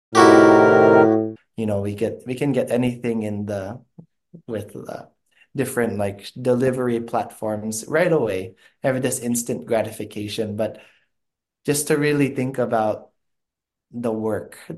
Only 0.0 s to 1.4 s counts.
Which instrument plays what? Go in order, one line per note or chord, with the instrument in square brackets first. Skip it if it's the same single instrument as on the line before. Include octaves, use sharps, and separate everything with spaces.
[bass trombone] A2 [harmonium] C3 D#3 A#4 [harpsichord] E4 F#4 G4